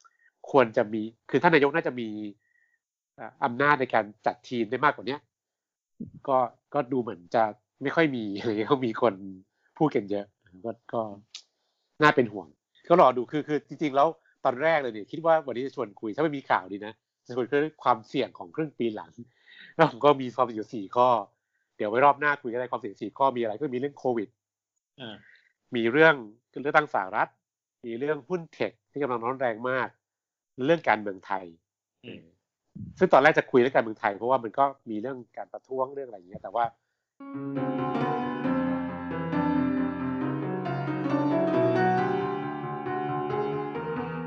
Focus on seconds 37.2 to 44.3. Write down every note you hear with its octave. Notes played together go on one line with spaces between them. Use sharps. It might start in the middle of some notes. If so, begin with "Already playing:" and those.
Already playing: C#4
C#3
D2 C4
D2
A#3
D2 B3
D2
F2 C4
F2
F2
E3
F2 D4
C3
F2
C3
C#2 D#4
F#3
C#2 F4
F#3 D#4
C#4
C#2 D4
F#3 E4
D#4
B2 E4
F#3 F#4
D2 G4
D2
D2
D2
D2 F#4
D2
D2 G#4
D2
E2 A#4
E2